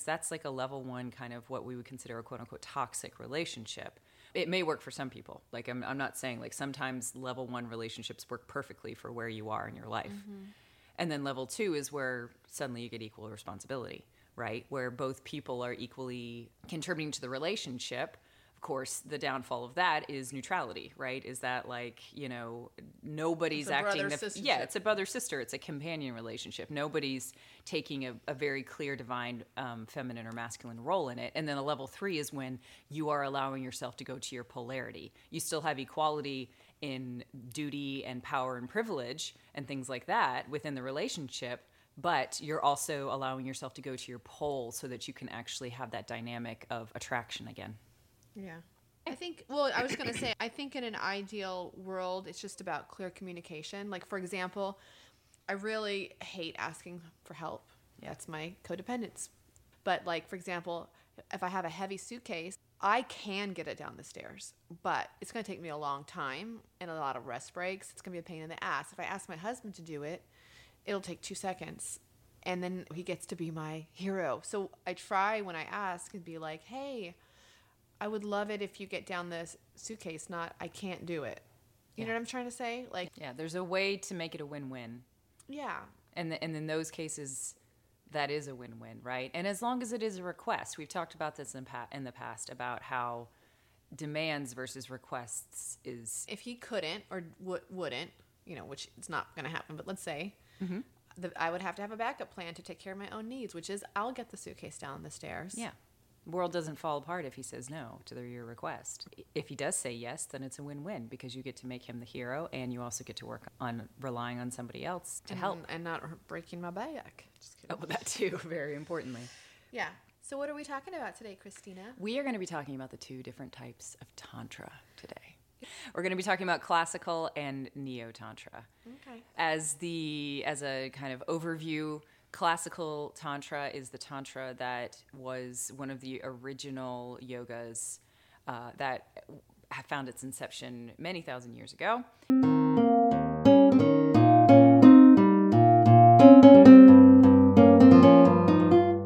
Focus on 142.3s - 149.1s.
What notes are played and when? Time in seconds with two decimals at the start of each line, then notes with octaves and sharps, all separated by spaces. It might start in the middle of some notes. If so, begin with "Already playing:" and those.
Already playing: C4
142.43 D#3
142.77 A#3
143.11 D#2
143.45 G3 C#4
143.72 C4
143.79 D#3 C#4
144.14 A#2 D#4
144.48 A#2 C#4
144.82 C4 D#4
145.17 G3
145.52 A#2
145.86 A#2
146.19 C4 C#4
146.43 C#4
146.54 G3
146.65 C4
146.88 G2
147.23 G2
147.57 A#3 C#4
147.80 C4
147.91 F3
148.03 C#4
148.25 G2
148.48 D#4
148.60 G2
148.71 F4